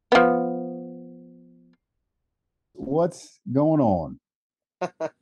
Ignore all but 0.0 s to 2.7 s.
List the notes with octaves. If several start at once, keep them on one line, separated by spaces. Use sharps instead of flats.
F3 B3